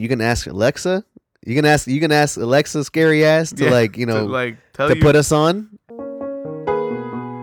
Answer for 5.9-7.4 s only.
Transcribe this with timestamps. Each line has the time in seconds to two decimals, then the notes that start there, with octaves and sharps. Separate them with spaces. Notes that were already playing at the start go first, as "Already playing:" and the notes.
Already playing: A#3
5.99 C#4
6.21 C#4
6.45 D#3
6.67 A#3 G#4 B4
6.90 B2
7.13 B2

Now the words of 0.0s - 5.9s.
You can ask Alexa. You can ask you can ask Alexa scary ass to Yeah, like you to, know like tell to you. put us on.